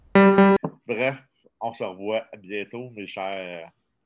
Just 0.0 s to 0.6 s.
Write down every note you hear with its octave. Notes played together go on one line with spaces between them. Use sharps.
G3
G3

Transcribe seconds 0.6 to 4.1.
Bref, on se revoit bientôt, mes chers.